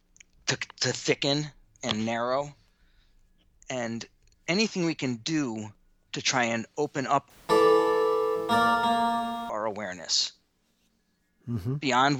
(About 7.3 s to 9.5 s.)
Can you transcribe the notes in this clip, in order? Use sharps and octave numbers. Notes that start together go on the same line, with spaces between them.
E3 A4 D5
A#3 A#4 D5
A#3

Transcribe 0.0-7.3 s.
to, to thicken and narrow and anything we can do to try and open up